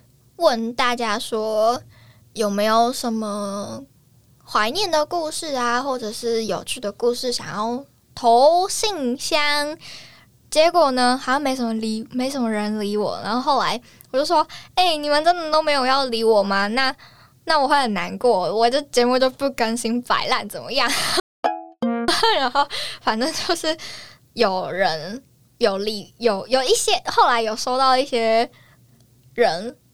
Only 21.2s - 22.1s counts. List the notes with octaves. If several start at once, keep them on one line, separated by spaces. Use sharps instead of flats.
E4 F#5 G#5
A#3 C5